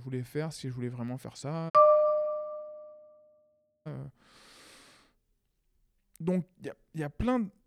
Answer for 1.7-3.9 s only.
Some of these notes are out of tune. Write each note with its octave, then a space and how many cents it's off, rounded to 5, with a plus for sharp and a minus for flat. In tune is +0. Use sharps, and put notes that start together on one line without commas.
D#5 -45 D6 +0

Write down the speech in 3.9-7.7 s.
euh. Donc, il y a, y a plein